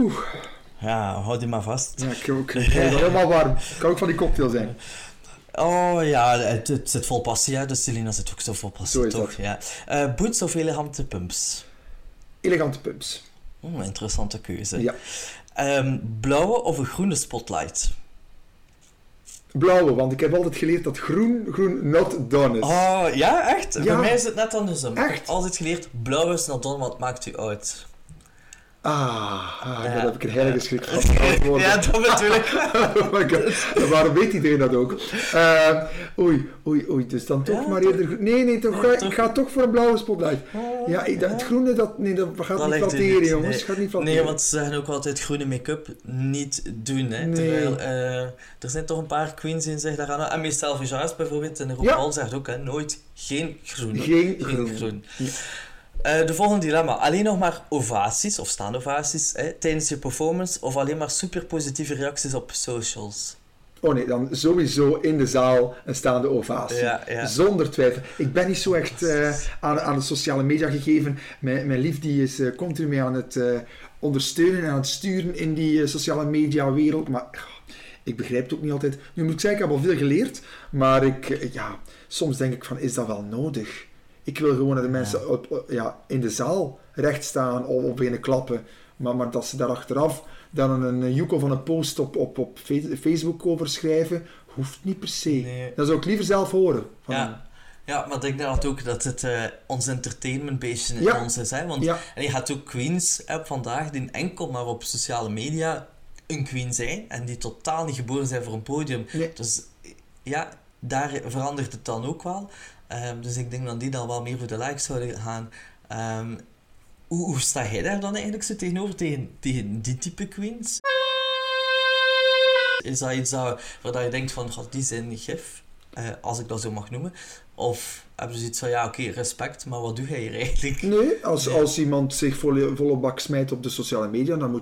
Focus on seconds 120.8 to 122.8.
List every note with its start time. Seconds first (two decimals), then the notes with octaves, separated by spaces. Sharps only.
120.85 C#5
120.89 C5
122.47 C5
122.55 B4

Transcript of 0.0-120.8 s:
Ja, houd die maar vast. Ja, ik, ik, ik het helemaal warm. Kan ook van die cocktail zijn. Oh ja, het, het zit vol passie, hè, dus Selina zit ook zo vol passie, Zo toch? Ja. Eh, boots of elegante pumps? Elegante pumps. Oeh, interessante keuze. Ja. Ehm, blauwe of een groene spotlight? Blauwe, want ik heb altijd geleerd dat groen, groen not done is. Oh, ja, echt? Ja. Bij mij is het net andersom. Ik heb Echt? altijd geleerd, blauw is not done, want het maakt u uit. Ah, ah Ja. daar heb ik een heilige schrik van ja, dat bedoel ik. oh my god. En waarom weet iedereen dat ook? Eh, oei, oei, oei. Dus dan toch Ja, maar eerder... Nee, nee, toch, Ja, ga, toch? ik ga toch voor een blauwe spotlight. Oh, Ja, ik, dat, het groene, dat, nee, dat gaat Dat niet flatteren, niet. jongens. Nee. gaat niet flatteren. Nee, want ze zeggen ook altijd groene make-up niet doen. Hè? Nee. Terwijl eh, er zijn toch een paar queens die zich daaraan En Miss Selfie bijvoorbeeld in RuPaul zegt ook hè, nooit geen groen. Geen Geen groen. groen. Eh, de volgende dilemma. Alleen nog maar ovaties of staande ovaties hè, tijdens je performance of alleen maar super positieve reacties op socials. Oh nee, dan sowieso in de zaal een staande ovatie. Ja, ja. Zonder twijfel. Ik ben niet zo echt eh, aan, aan de sociale media gegeven. Mijn, mijn lief die is eh, continu mee aan het ondersteunen en aan het sturen in die sociale media wereld. Maar ik begrijp het ook niet altijd. Nu moet ik zeggen, ik heb al veel geleerd. Maar ik, ja, soms denk ik van, is dat wel nodig? Ik wil gewoon dat de mensen op, ja, in de zaal recht staan of op beginnen klappen. Maar, maar dat ze daar achteraf dan een, joekel van een post op, op, op Facebook over schrijven, hoeft niet per se. Nee. Dat zou ik liever zelf horen. Van Ja. Ja, maar ik denk dat ook dat het eh, ons entertainment beetje in Ja. ons is. Hè? Want Ja. en je gaat ook queens hebben vandaag die enkel maar op sociale media een queen zijn en die totaal niet geboren zijn voor een podium. Nee. Dus ja, daar verandert het dan ook wel. Ehm, dus ik denk dat die dan wel meer voor de likes zouden gaan. Ehm, hoe, hoe sta jij daar dan eigenlijk zo tegenover, tegen, tegen die type queens?